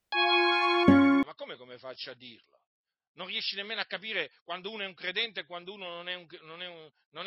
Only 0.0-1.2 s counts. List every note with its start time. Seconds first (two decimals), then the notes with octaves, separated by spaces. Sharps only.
0.12 F4 G#5 C#6
0.88 C#4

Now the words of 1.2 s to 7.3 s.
Ma come, come faccio a dirlo? Non riesci nemmeno a capire quando uno è un credente e quando uno non è un, non è un, non